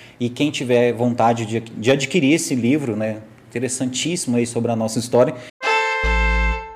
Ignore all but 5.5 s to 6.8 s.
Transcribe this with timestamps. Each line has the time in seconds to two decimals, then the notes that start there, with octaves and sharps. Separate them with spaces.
5.62 A4 C5
6.04 A1 A4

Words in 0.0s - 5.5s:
E quem tiver vontade de, de adquirir esse livro, né, interessantíssimo aí sobre a nossa história,